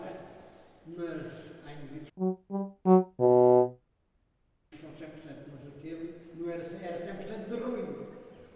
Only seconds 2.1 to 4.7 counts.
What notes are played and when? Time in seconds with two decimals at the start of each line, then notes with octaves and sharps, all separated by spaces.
2.19 F#3
2.51 G3
2.86 F#3
3.20 B2